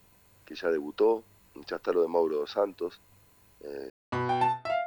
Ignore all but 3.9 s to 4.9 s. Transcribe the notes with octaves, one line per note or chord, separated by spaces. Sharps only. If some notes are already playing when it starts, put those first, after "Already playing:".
B2 B5
G5
A5
E5
F5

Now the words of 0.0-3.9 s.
que ya debutó, ya está lo de Mauro Santos,